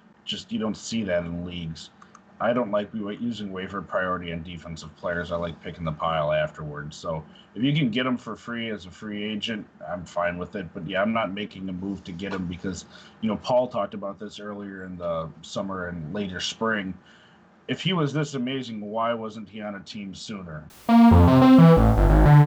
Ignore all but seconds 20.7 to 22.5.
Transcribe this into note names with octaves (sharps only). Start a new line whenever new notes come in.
A#3
F2
C3
C4
E3
A1
G1
G#1
D3